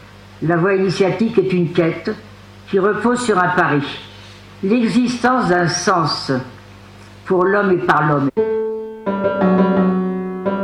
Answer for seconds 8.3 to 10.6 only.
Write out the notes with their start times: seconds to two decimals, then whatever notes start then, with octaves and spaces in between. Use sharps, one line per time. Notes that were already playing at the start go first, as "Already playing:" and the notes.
8.37 A3
9.06 G3
9.24 G3
9.41 F#3
9.58 G3
9.77 F#3
10.46 G3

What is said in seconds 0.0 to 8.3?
La voie initiatique est une quête qui repose sur un pari, l'existence d'un sens pour l'homme et par l'homme.